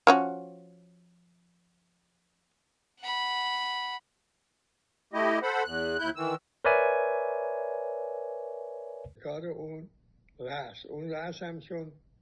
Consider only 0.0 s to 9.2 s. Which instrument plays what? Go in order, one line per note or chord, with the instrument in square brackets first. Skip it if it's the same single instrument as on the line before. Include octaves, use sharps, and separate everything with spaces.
[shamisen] F3 C#4 F#4
[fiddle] F#5 B5
[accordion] A3 E4 G4 D#5
A4 C5 F#5 B5
E2 F#6
D#2 E4 F#6 G6
D#3 E3 E6
[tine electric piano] A#4 B4 C#5 D5 E5 G#5